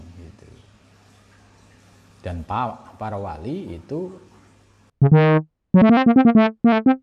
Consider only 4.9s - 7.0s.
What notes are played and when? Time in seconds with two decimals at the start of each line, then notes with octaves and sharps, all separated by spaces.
5.02 C#3
5.12 D#3
5.74 F#3
5.82 A3
5.89 A#3
5.97 C4
6.06 A#3
6.16 C4
6.25 A#3
6.35 A3
6.64 A#3
6.72 A3
6.86 C4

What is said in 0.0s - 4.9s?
gitu. Dan para wali itu